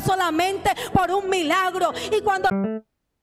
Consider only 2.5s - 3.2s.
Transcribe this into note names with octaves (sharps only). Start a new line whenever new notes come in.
G3
A3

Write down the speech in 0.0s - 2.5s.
solamente por un milagro. Y cuando